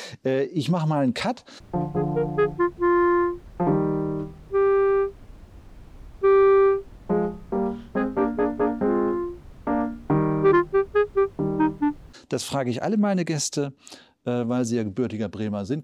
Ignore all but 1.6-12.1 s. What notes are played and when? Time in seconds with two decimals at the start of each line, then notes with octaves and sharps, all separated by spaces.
1.73 D3 F3
1.95 D3 F3 G#4
2.16 A#4
2.38 G#4
2.59 F4
2.81 F4
3.60 F3
3.67 D#3 G3
4.53 G4
6.24 G4
7.09 F3 G#3
7.52 G3 A#3
7.95 G#3 C4 G#4
8.17 A#3 D4 G4
8.38 A#3 D4 G#4
8.59 A#3 D4 G#4
8.81 G#3 C4 F4
9.67 A#3 D4
10.10 D#3 G3
10.44 G4
10.53 F4
10.74 G4
10.95 G#4
11.17 G4
11.39 D#3 G3
11.60 D#4
11.82 D4